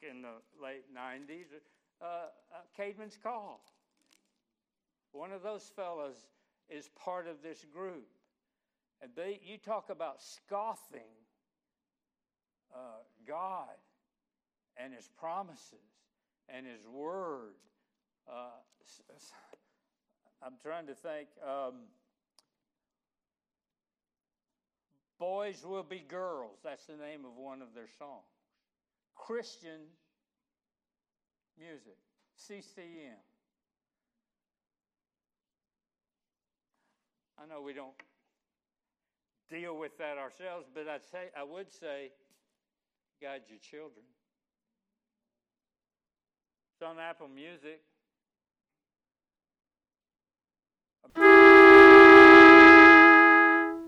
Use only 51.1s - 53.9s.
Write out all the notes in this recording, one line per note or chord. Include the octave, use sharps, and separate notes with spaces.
E4 G4 G#4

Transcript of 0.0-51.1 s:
in the late 90s, uh, uh, Caedmon's Call. One of those fellows is part of this group. And they, you talk about scoffing uh, God and His promises and His Word. Uh, I'm trying to think. Um, Boys Will Be Girls, that's the name of one of their songs. Christian music, CCM. I know we don't deal with that ourselves, but I'd say, I would say, guide your children. It's on Apple Music. Or